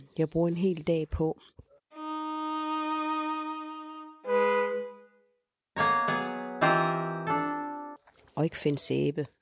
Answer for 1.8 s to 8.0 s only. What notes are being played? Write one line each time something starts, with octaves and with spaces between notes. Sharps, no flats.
D#4
G#3 B4
A#3 B3 C#5 A#5
F#3 B3 G#4
E3 C4 F4 G4 A#4 D#5
D4 A4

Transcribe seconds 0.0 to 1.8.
jeg bruger en hel dag på